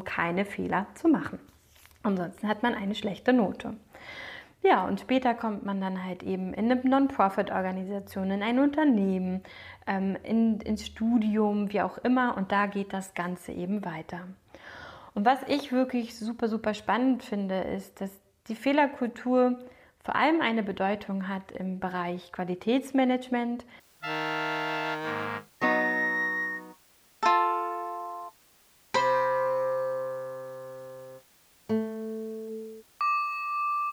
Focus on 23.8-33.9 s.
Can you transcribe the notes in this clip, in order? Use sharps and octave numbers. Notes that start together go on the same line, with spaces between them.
D#3 E5 F5 A5
G#2 A#3
F#3 B3 D#4 A#6
F4 A4
C3 C5 B5
A3
D6